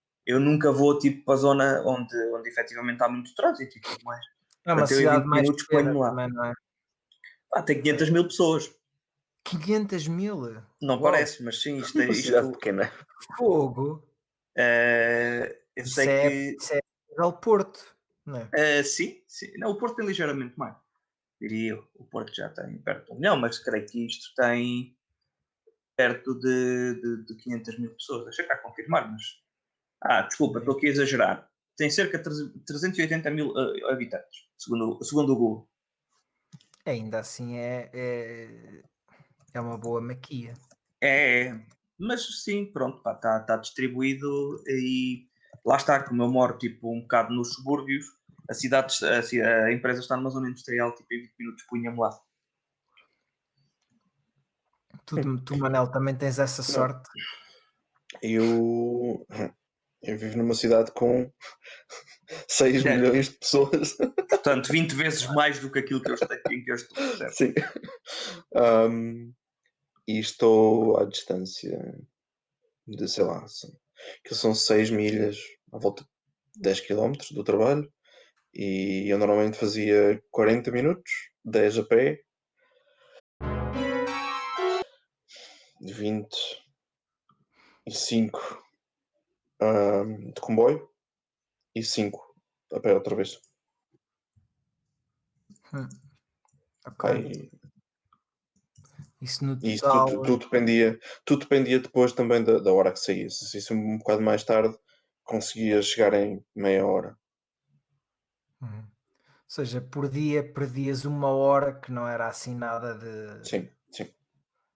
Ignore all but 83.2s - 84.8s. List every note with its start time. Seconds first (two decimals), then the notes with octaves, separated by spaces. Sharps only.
83.41 D2 B2 D3 G#3
83.73 C4 C#4 B4 B5
84.06 G5 G#5 A#5 C#6 D6 E6
84.31 C6 E6
84.56 F#4 A4 E5 F5 G5
84.68 G4 F#5 A5 E6 F6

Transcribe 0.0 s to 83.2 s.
eu nunca vou tipo para a zona onde, onde efetivamente há muito trânsito e tudo mais. É uma cidade mais pequena também, não é? Ah, tem 500 mil pessoas. 500 mil? Não Uau. parece, mas sim, isto é. Isto, cidade pequena. Fogo. Uh, eu isso sei é, que. Isso é o Porto, não é? Uh, sim, sim. Não, o Porto tem ligeiramente mais. Diria eu. O Porto já tem perto de um milhão, mas creio que isto tem perto de, de, de 500 mil pessoas. Deixa cá confirmar, mas. Ah, desculpa, estou aqui a exagerar. Tem cerca de 380 mil uh, habitantes, segundo, segundo o Google. Ainda assim é, é, é uma boa maquia. É, mas sim, pronto, está tá distribuído e lá está, como eu moro tipo um bocado nos subúrbios, a cidade, a, a empresa está numa zona industrial, tipo em 20 minutos punha-me lá. Tu, tu, Manel, também tens essa sorte? Eu, eu vivo numa cidade com 6 é. milhões de pessoas. Portanto, 20 vezes mais do que aquilo que eu estou, em que eu estou. Certo? Sim. Um, e estou à distância de, sei lá, que são 6 milhas, à volta de 10 km do trabalho. E eu normalmente fazia 40 minutos, 10 a pé,